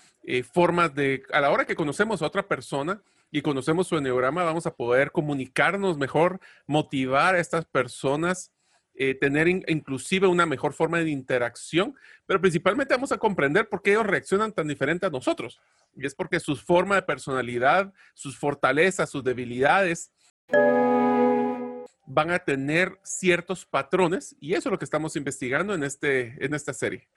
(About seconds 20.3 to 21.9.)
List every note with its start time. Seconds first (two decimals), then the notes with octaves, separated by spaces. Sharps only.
20.54 C#3 B3 G#4 B4 D5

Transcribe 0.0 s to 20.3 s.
eh, formas de, a la hora que conocemos a otra persona y conocemos su enneagrama, vamos a poder comunicarnos mejor, motivar a estas personas, eh, tener inclusive una mejor forma de interacción, pero principalmente vamos a comprender por qué ellos reaccionan tan diferente a nosotros. Y es porque su forma de personalidad, sus fortalezas, sus debilidades,